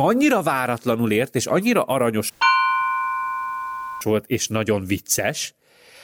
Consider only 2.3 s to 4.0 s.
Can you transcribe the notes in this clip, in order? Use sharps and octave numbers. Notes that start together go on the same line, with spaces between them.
A#5 C6 F#6 D7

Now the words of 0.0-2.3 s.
annyira váratlanul ért, és annyira aranyos